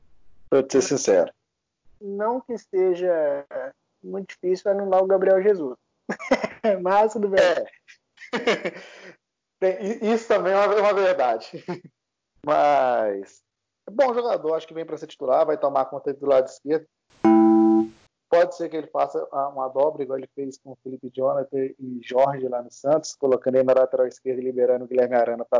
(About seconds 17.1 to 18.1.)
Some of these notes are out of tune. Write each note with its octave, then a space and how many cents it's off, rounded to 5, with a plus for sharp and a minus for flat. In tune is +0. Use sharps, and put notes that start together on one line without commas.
A3 +0 E4 +0 G5 +0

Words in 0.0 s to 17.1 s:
pra ser sincero. Não que esteja muito difícil anular o Gabriel Jesus. Mas tudo bem. É. Isso também é uma, é verdade. Mas é bom jogador, acho que vem para ser titular, vai tomar conta do lado esquerdo.